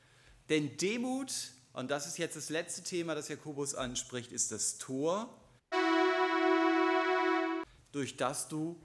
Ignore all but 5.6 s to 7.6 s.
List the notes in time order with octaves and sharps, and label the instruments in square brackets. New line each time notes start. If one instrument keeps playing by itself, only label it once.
[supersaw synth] E4 F#4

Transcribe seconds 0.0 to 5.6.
Denn Demut, und das ist jetzt das letzte Thema, das Jakobus anspricht, ist das Tor,